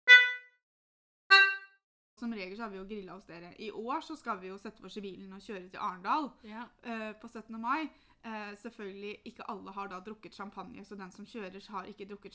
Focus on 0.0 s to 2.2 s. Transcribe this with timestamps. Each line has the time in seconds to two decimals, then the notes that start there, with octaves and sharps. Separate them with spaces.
0.09 B4
1.31 G4